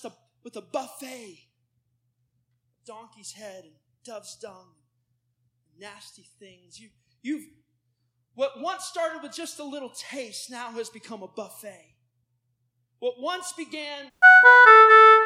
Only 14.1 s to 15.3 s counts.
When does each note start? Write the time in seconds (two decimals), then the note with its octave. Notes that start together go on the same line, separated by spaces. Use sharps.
14.23 F#5
14.44 B4
14.66 A4
14.89 A4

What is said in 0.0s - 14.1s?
a with a buffet. Donkey's head and dove's dung and nasty things. You you've what once started with just a little taste now has become a buffet. What once began